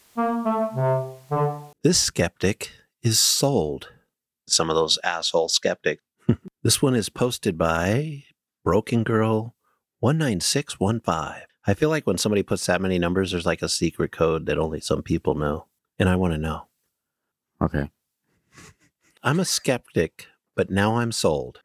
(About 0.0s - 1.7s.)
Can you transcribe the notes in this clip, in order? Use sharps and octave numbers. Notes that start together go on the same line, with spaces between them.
A#3
A3
C3
D3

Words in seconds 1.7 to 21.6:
This skeptic is sold. Some of those asshole skeptics. this one is posted by Broken Girl 19615. I feel like when somebody puts that many numbers, there's like a secret code that only some people know. And I want to know. Okay, I'm a skeptic, but now I'm sold.